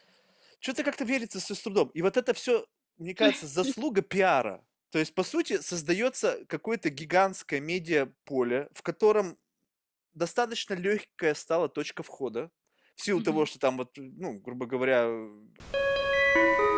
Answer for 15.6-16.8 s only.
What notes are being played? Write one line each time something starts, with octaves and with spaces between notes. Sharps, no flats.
C#5
C#5
B6
E4
G#4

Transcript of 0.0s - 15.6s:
Что-то как-то верится все с трудом. И вот это все, мне кажется, заслуга пиара. То есть, по сути, создается какое-то гигантское медиаполе, в котором достаточно легкая стала точка входа, в силу mm-hmm. того, что там вот, ну, грубо говоря,